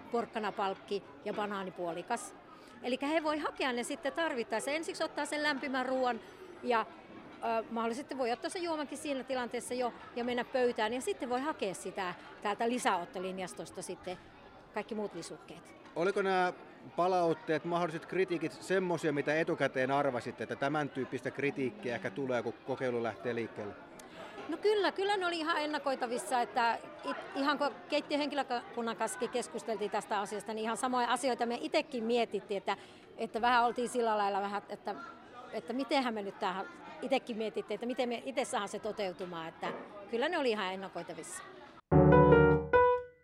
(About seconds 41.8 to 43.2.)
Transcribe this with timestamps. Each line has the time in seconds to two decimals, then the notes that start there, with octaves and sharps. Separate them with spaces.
41.92 D#2 D3 F#3
42.12 B4
42.32 A#4
42.73 B4